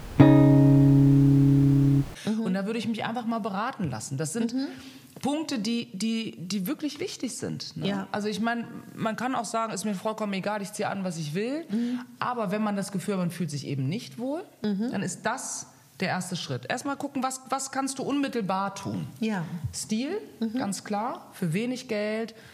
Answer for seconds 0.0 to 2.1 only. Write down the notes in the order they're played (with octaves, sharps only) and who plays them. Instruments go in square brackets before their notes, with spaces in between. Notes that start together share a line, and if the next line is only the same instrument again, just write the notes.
[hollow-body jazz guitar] C#3 D#4